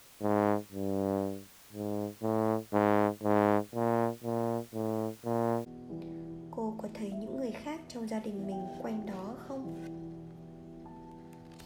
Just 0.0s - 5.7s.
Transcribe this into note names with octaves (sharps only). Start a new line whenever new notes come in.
G#2
G2
G#2
A2
G#2
G#2
A#2
A#2
A2
A#2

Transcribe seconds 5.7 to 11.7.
Cô có thấy những người khác trong gia đình mình quanh đó không?